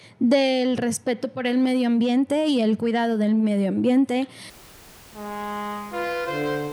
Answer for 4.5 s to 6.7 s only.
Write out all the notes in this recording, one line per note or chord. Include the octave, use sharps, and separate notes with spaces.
G#3
F4 B4
D3 C5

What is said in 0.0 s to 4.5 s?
del respeto por el medio ambiente y el cuidado del medio ambiente,